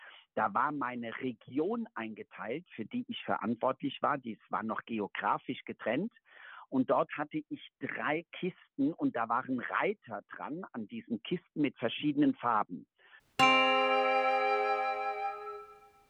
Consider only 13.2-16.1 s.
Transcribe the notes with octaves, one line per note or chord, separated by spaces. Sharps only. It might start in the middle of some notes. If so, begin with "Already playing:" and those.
C4 G#4 D#5 G5 E6 D7 F7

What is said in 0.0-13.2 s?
Da war meine Region eingeteilt, für die ich verantwortlich war. Dies war noch geografisch getrennt. Und dort hatte ich drei Kisten und da waren Reiter dran an diesen Kisten mit verschiedenen Farben.